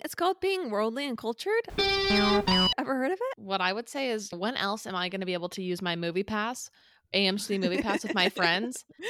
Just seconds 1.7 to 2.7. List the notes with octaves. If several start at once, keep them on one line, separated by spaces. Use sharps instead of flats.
G4
G#3
F#3 A#5 B5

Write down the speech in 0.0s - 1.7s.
It's called being worldly and cultured.